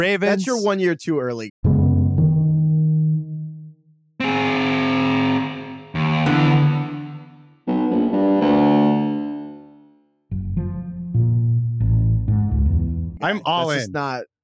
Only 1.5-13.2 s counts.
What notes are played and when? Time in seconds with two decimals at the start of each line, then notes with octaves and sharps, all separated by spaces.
1.64 F#2 C#3 G#3 B3
2.18 D#3
4.20 C4 G#4
5.95 D#2
6.26 D3 E3 B3
7.67 B1
7.91 A#1
8.12 G2
8.41 D2
10.31 F#1
10.57 F3
11.14 A#2
11.80 A1
12.28 G#2
12.51 C#2
12.66 E2